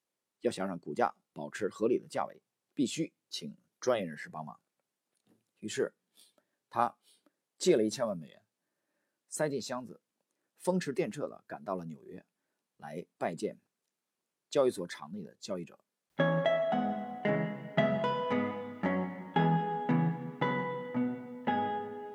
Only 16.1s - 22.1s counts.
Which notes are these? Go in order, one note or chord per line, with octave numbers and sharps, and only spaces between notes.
E2 E3 C#4 C#5
E5
G#2 G#3 B3 F#5
C#3 E3 G#3
F#2 C#3 G#3 B3 E5
B4
G#2 G#3 B3
F#2 F#3 C#4
E2 E3 G#3 B3 G#4
C#3 E3 B3
C#3 F#3 B3 B4
B2 B3
G#2 G#3 B3 G#4